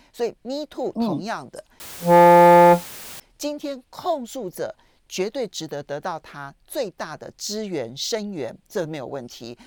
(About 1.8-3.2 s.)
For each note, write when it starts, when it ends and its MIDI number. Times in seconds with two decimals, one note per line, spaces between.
2.03 2.72 53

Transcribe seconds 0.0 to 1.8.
所以 Me Too 同样的，